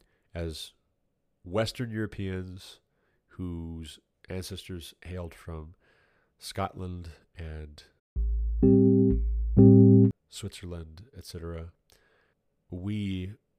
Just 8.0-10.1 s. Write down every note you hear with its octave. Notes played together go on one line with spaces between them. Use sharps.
A1
A2 G3 C4 G4
A1
A2 G3 C4 G4